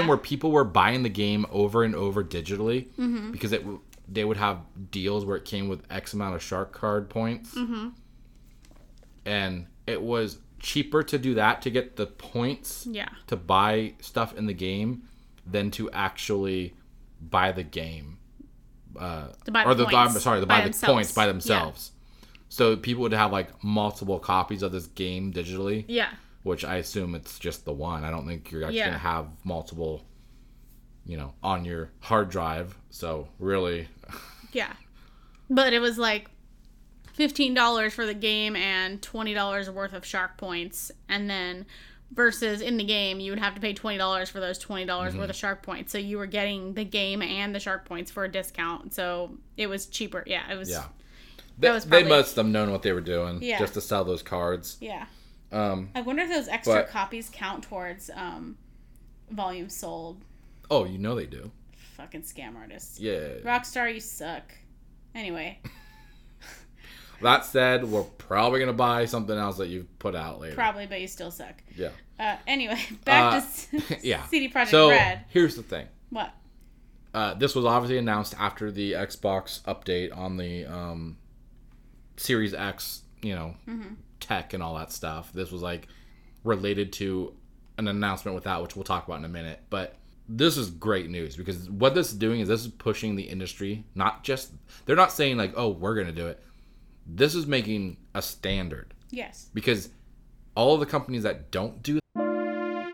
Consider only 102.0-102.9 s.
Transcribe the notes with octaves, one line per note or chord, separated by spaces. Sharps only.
A3 D#4 F4 D5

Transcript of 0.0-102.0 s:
yeah. where people were buying the game over and over digitally Mm-hmm. because it they would have deals where it came with X amount of shark card points, Mm-hmm. and it was cheaper to do that to get the points yeah to buy stuff in the game than to actually buy the game. Uh, To buy or the the points sorry, to by buy the themselves. points by Yeah. themselves. So people would have like multiple copies of this game digitally, yeah which I assume it's just the one. I don't think you're actually Yeah. gonna have multiple, you know, on your hard drive. So really, yeah, but it was like fifteen dollars for the game and twenty dollars worth of shark points, and then versus in the game you would have to pay twenty dollars for those twenty dollars Mm-hmm. worth of shark points. So you were getting the game and the shark points for a discount. So it was cheaper. Yeah, it was. yeah, they, was they must have known what they were doing Yeah. just to sell those cards. Yeah. Um, I wonder if those extra But- copies count towards um, volume sold. Oh, you know they do. Fucking scam artists. Yeah. Rockstar, you suck. Anyway, That said, we're probably gonna buy something else that you've put out later. probably, but you still suck. Yeah. Uh, anyway, back Uh, to yeah. CD Projekt so Red. here's the thing. What? Uh, this was obviously announced after the Xbox update on the um, Series X, you know, Mm-hmm. tech and all that stuff. This was like related to an announcement with that, which we'll talk about in a minute. But this is great news because what this is doing is this is pushing the industry. Not just they're not saying like, oh, we're gonna do it. This is making a standard Yes. because all of the companies that don't do